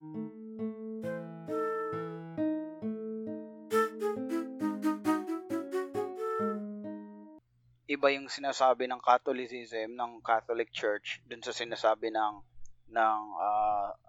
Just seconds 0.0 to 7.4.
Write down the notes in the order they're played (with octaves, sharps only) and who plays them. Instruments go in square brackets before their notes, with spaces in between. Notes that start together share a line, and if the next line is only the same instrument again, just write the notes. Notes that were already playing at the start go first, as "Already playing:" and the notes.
Already playing: [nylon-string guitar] D#3
A3
A3
[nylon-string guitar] E3 [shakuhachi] C5
[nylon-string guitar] D#4 [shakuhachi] A4
[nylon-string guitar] E3
D#4
A3
D#4
[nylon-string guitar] A3 [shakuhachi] A4
[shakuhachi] G#4
[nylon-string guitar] C4
[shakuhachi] E4
[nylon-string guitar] G#3 [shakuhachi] D#4
[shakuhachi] D#4
[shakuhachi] D#4 [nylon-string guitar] F#4
[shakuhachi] E4
[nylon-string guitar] C#4 [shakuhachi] E4
[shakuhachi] F#4
[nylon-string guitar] F#4 [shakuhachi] G#4
[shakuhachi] A4
[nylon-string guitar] G#3
D#4